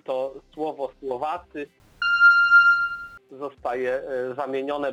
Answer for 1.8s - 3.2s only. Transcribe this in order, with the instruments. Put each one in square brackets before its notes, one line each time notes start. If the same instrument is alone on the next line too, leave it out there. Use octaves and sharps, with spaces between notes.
[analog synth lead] F6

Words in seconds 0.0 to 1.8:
to słowo Słowacy